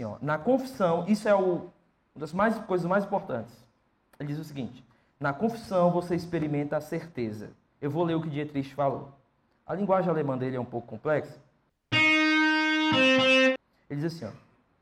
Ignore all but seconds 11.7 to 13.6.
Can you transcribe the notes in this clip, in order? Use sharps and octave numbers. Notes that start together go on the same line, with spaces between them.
D#4
C4
C4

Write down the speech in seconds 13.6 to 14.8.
Ele diz assim: ó,